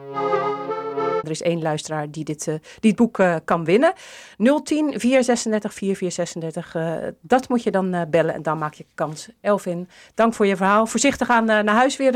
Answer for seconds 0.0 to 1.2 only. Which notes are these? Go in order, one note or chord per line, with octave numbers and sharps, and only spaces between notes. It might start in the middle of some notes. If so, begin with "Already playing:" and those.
Already playing: C#3
F3 G#4
C#3 G4
G#4
F3
A4
C#3
F3 A4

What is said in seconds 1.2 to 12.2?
er is één luisteraar die dit, die het boek kan winnen. 010 436 4436. Uh, dat moet je dan uh, en dan maak je kans. Elvin, dank voor je verhaal. Voorzichtig aan uh, naar huis weer